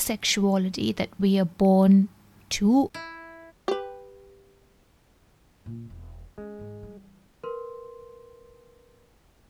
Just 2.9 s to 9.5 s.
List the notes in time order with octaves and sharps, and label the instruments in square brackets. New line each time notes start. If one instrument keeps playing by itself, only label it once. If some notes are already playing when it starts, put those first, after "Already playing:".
[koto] E4
[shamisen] G4 B4
[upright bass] A#2 D4
E1
[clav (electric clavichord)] G#3 [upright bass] C#4
[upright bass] G#2 D#3
E3 G3
[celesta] A#4 B4 C6